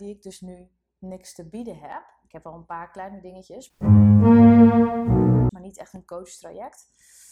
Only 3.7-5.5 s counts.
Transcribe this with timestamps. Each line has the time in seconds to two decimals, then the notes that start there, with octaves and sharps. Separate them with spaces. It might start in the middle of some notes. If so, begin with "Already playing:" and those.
3.81 G#2
4.23 A#3
5.08 B1